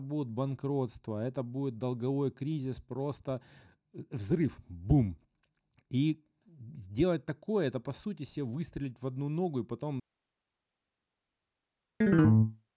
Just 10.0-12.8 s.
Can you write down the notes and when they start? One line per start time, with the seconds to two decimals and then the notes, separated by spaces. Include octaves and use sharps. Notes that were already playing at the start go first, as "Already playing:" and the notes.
12.00 A3
12.06 G3
12.12 E3
12.18 D#3
12.24 A2